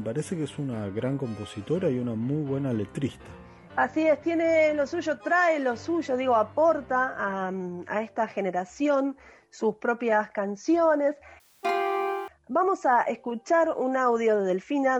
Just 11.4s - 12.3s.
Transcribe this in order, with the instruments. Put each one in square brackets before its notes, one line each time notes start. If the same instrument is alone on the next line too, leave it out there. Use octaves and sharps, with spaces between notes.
[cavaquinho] F4 G#4 C6 [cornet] G4